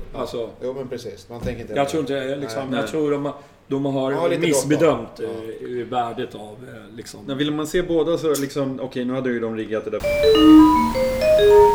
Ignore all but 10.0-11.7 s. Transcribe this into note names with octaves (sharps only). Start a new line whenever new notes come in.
D5
A4
D#4
B5
A#3
C5
D#5
G#4
A#5